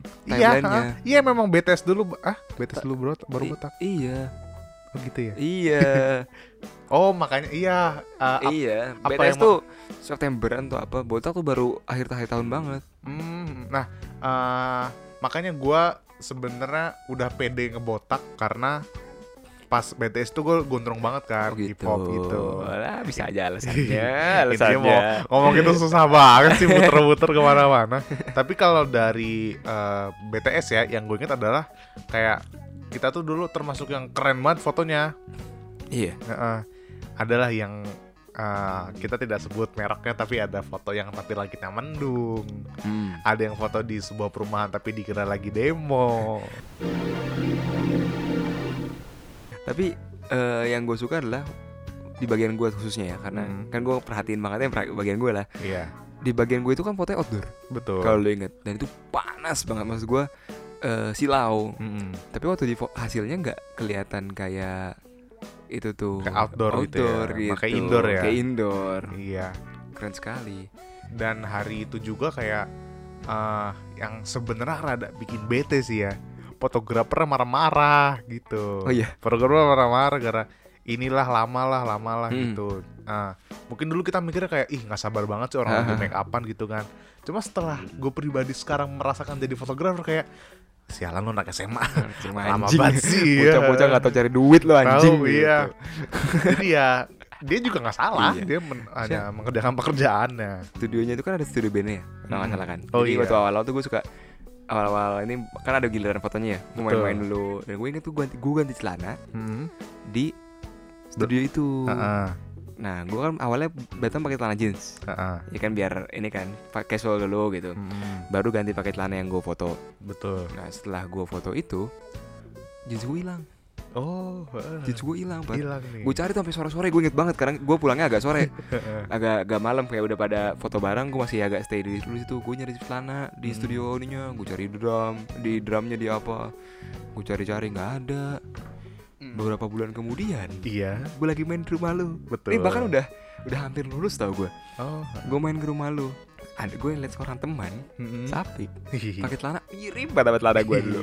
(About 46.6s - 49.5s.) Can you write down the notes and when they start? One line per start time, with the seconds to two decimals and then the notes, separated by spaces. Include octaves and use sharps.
46.77 E2 C3 E3 F3 D4 A#4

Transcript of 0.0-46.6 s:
Iya, ha? iya memang BTS dulu ah BTS dulu bro, baru I- botak Iya. Gitu ya Iya. oh makanya iya ah, ap- iya. apa BTS tuh Septemberan tuh apa? Botak tuh baru akhir-akhir tahun banget. hmm, nah ah, makanya gua sebenarnya udah pede ngebotak karena pas BTS tuh gue gondrong banget kan Oh, hip hop gitu Lah, bisa aja alasannya. Intinya alasannya. mau ngomong itu susah banget sih muter-muter ke mana-mana. Tapi kalau dari eh, BTS ya, yang gue ingat adalah kayak kita tuh dulu termasuk yang keren banget fotonya. Iya. Heeh. adalah yang eh, kita tidak sebut mereknya tapi ada foto yang tampilan kita mendung. Hmm. Ada yang foto di sebuah perumahan tapi dikira lagi demo.